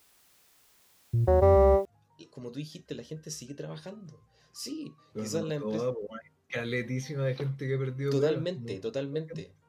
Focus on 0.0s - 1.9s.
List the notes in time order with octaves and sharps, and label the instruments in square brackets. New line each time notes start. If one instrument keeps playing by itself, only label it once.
[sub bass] A#2
[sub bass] D#2 [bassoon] F#3
[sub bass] F2 [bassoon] G3
[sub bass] C#2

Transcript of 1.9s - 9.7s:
como tú dijiste, la gente sigue trabajando. Sí, quizás la empresa... Caletísima de gente que ha perdido... Totalmente, totalmente.